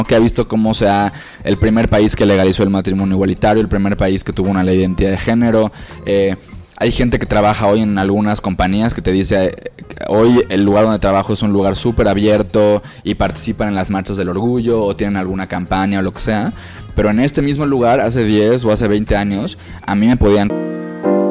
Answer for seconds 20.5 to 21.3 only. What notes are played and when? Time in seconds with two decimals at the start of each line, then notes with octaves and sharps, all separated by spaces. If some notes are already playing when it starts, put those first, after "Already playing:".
Already playing: F3 A#3 D#4
21.03 G3 B3 D4 F4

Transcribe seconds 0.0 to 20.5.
Que ha visto cómo sea el primer país que legalizó el matrimonio igualitario, el primer país que tuvo una ley de identidad de género. eh, hay gente que trabaja hoy en algunas compañías que te dice, eh, hoy el lugar donde trabajo es un lugar súper abierto y participan en las marchas del orgullo o tienen alguna campaña o lo que sea. Pero en este mismo lugar, hace 10 o hace 20 años, a mí me podían